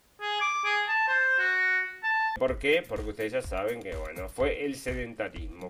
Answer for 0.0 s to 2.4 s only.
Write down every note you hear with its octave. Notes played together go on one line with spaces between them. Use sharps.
G#4
D6
G#4
A5
C5
F#4
A5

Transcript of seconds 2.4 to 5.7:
¿Por qué? Porque ustedes ya saben que, bueno, fue el sedentarismo.